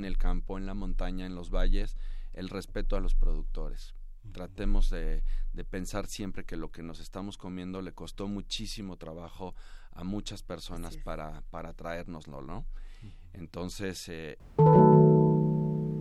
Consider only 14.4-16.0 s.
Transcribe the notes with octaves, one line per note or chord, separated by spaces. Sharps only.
D#3 A4
B4
F#3 A3 A4
D#3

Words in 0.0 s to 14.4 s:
el campo, en la montaña, en los valles, el respeto a los productores. Tratemos de, pensar siempre que lo que nos estamos comiendo le costó muchísimo trabajo a muchas personas para, para traérnoslo, ¿no? Entonces, eh,